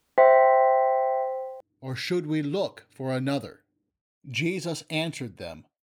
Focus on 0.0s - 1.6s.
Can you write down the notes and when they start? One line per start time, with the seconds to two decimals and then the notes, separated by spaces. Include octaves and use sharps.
0.18 C5 E5 G5 C6 A#6 B6